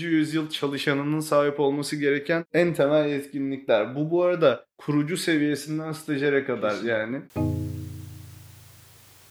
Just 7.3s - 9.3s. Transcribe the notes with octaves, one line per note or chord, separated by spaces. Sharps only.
F#2 A#2 D3 B3 D#4 D#5